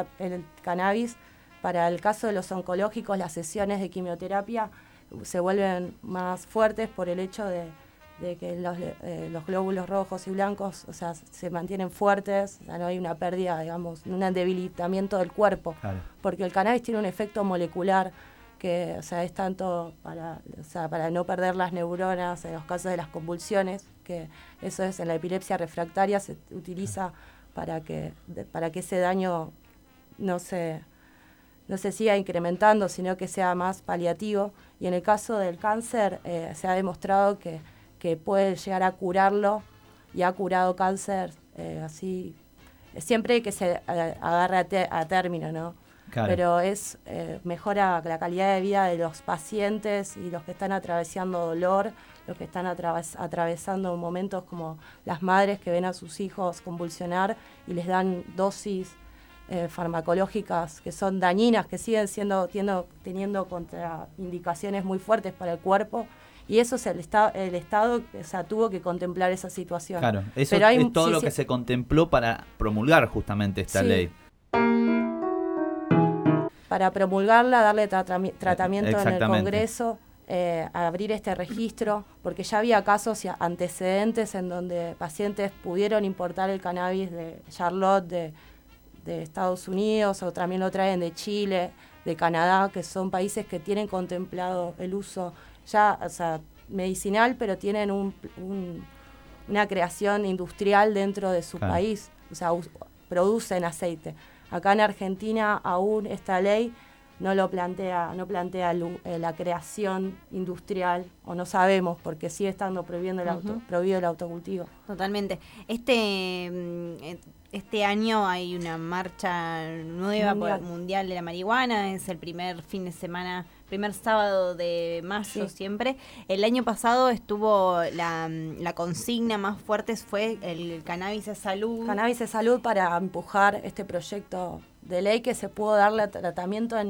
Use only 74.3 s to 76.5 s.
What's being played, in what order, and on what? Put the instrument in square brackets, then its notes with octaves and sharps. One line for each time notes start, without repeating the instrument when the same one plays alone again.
[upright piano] A#3 [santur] G4
[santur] E4
F#4
D#4
[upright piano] E3 [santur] G#4
[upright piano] D#3 [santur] E4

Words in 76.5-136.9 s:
Para promulgarla, darle tratamiento en el Congreso, eh, abrir este registro, porque ya había casos y antecedentes en donde pacientes pudieron importar el cannabis de Charlotte, de de Estados Unidos o también lo traen de Chile, de Canadá, que son países que tienen contemplado el uso ya, o sea, medicinal, pero tienen un, una creación industrial dentro de su país, o sea, producen aceite. Acá en Argentina aún esta ley no lo plantea, no plantea eh, la creación industrial, o no sabemos, porque sigue estando prohibiendo el auto, prohibido el autocultivo. Totalmente. Este mm, eh, este año hay una marcha nueva mundial. de la marihuana, es el primer fin de semana, primer sábado de mayo siempre. El año pasado estuvo la, consigna más fuerte fue el cannabis de salud. Cannabis de salud para empujar este proyecto de ley que se pudo darle tratamiento en